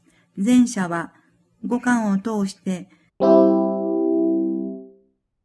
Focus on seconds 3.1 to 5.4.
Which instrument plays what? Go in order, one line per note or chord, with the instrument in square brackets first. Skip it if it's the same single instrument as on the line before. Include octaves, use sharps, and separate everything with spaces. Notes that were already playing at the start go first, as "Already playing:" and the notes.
[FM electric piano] G3 C4 E4 G4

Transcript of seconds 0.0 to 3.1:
前者は五感を通して